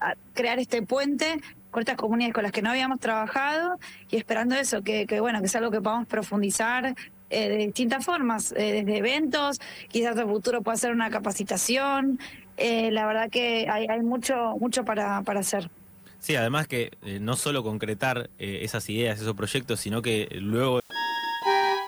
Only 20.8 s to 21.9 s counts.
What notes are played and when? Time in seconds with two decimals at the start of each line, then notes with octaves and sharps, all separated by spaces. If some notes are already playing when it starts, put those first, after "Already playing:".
20.92 A#5 G#6
21.44 G4 G5 G#5 A#5 B5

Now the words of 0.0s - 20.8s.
crear este puente con estas comunidades con las que no habíamos trabajado y esperando eso, que, bueno, que es algo que podamos profundizar eh, de distintas formas, desde eventos, quizás en futuro pueda ser una capacitación. la verdad que hay, hay mucho, mucho para, para hacer. Sí, además que eh, no solo concretar eh, esas ideas, esos proyectos, sino que luego